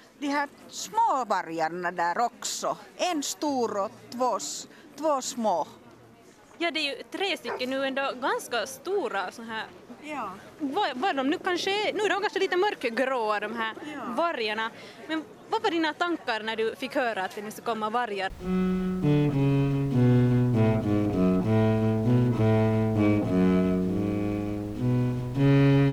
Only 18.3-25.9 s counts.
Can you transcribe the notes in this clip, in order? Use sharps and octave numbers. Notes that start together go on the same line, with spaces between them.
F#3
D3
C#3
B2
A2
G#2
F#2
A2
B2
A2
G#2
F#2
G#2
B2
C#3